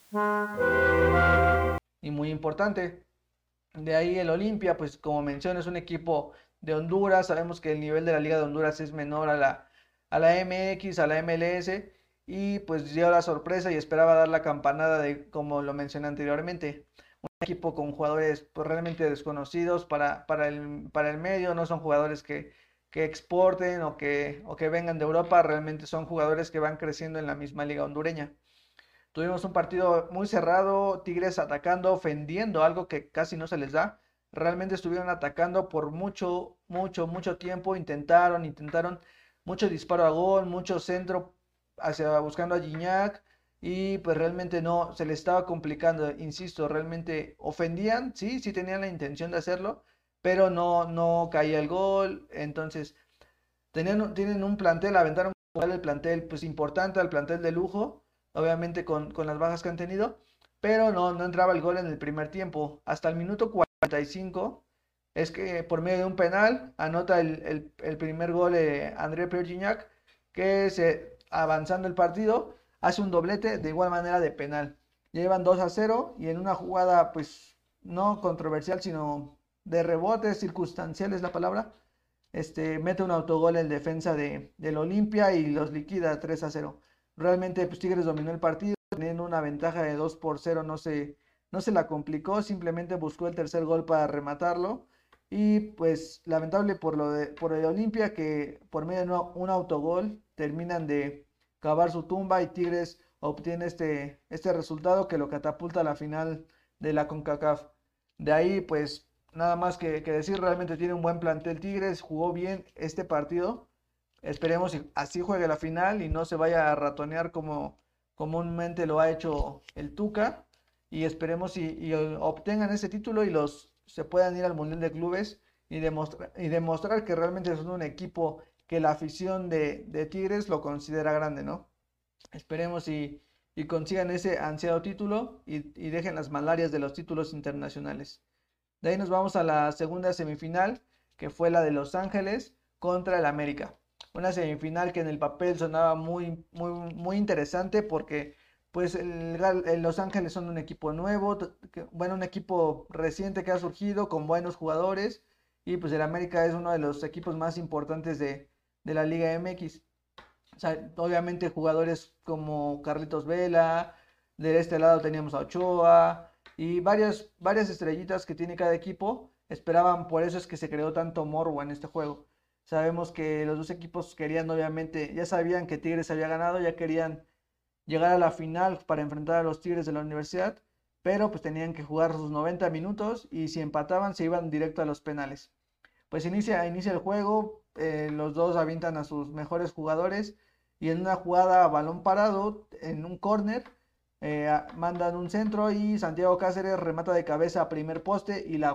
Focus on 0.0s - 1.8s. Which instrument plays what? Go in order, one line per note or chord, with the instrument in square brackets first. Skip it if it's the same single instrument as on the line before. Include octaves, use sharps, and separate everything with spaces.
[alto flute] G#3
[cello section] E2 G4 C5 [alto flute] B4
[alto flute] F5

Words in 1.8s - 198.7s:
y muy importante. De ahí el Olimpia, pues como mencioné, es un equipo de Honduras. Sabemos que el nivel de la Liga de Honduras es menor a la, a la MX, a la MLS. Y pues dio la sorpresa y esperaba dar la campanada de, como lo mencioné anteriormente, un equipo con jugadores pues, realmente desconocidos para, para, el, para el medio. No son jugadores que, que exporten o que, o que vengan de Europa, realmente son jugadores que van creciendo en la misma liga hondureña. Tuvimos un partido muy cerrado, Tigres atacando, ofendiendo, algo que casi no se les da. Realmente estuvieron atacando por mucho, mucho, mucho tiempo. Intentaron, intentaron mucho disparo a gol, mucho centro hacia buscando a Gignac. Y pues realmente no, se les estaba complicando. Insisto, realmente ofendían, sí, sí tenían la intención de hacerlo, pero no, no caía el gol. Entonces, tenían, tienen un plantel, aventaron el plantel pues importante, al plantel de lujo, obviamente con, con, las bajas que han tenido, pero no, no entraba el gol en el primer tiempo. Hasta el minuto 45 es que por medio de un penal anota el, el, primer gol de André Pierre que se, avanzando el partido hace un doblete de igual manera de penal. Llevan 2 a 0 y en una jugada pues no controversial, sino de rebote, circunstancial es la palabra, este, mete un autogol en defensa de, del Olimpia y los liquida 3 a 0. Realmente pues, Tigres dominó el partido, teniendo una ventaja de 2 por 0, no se, no se la complicó, simplemente buscó el tercer gol para rematarlo. Y pues lamentable por, lo de, por el Olimpia que por medio de un autogol terminan de cavar su tumba y Tigres obtiene este, este resultado que lo catapulta a la final de la CONCACAF. De ahí pues nada más que, decir, realmente tiene un buen plantel Tigres, jugó bien este partido. Esperemos que así juegue la final y no se vaya a ratonear como comúnmente lo ha hecho el Tuca. Y esperemos y, obtengan ese título y los se puedan ir al Mundial de Clubes y, demostrar, y que realmente son un equipo que la afición de, Tigres lo considera grande, ¿no? Esperemos y, consigan ese ansiado título y, y dejen las malarias de los títulos internacionales. De ahí nos vamos a la segunda semifinal, que fue la de Los Ángeles contra el América. Una semifinal que en el papel sonaba muy, muy, muy interesante porque pues el, Los Ángeles son un equipo nuevo, bueno, un equipo reciente que ha surgido con buenos jugadores y pues el América es uno de los equipos más importantes de, la Liga MX. Obviamente jugadores como Carlitos Vela, de este lado teníamos a Ochoa y varias, varias estrellitas que tiene cada equipo. Esperaban, por eso es que se creó tanto morbo en este juego. Sabemos que los dos equipos querían, obviamente, ya sabían que Tigres había ganado, ya querían llegar a la final para enfrentar a los Tigres de la universidad, pero pues tenían que jugar sus 90 minutos y si empataban se iban directo a los penales. Pues inicia, inicia el juego, eh, los dos avientan a sus mejores jugadores y en una jugada a balón parado, en un córner, eh, mandan un centro y Santiago Cáceres remata de cabeza a primer poste y la